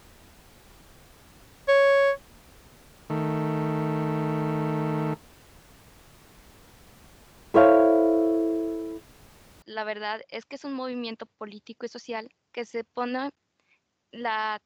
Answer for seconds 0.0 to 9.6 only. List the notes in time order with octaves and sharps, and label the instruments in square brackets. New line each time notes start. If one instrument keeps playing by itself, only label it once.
[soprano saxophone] C#5
[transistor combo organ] D#3 A3
[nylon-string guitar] E4 A4 C5 C#5 E5 F5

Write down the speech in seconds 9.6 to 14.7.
la verdad es que es un movimiento político y social que se pone la